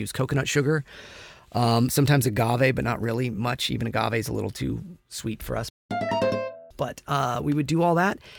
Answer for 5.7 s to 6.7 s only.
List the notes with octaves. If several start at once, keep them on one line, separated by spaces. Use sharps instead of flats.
F5
E5
A#5
C5
C5